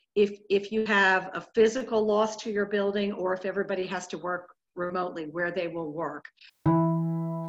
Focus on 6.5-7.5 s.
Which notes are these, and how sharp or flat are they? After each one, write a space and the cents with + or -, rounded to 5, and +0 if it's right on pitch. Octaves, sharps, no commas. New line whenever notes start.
E3 +0 E4 +0